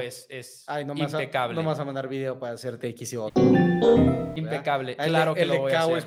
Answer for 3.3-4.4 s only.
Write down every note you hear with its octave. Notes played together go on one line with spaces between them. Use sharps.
A#2 D3 G3 B3 C4 F#4
F3 G5 A6
A#3 D4 G4 A#4 B4
E2 C3 E3 D#5
E5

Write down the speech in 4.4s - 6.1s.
impecable. El, Claro que el lo de voy a Cowboys hacer.